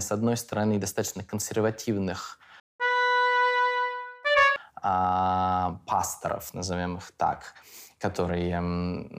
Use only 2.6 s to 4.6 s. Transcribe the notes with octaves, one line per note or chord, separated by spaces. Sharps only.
B4
D5
C#5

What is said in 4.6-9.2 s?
а, пасторов, назовем их так, которые